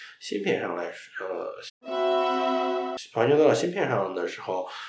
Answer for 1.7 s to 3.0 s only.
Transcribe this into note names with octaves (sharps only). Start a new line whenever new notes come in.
C4 F#4 E5 B5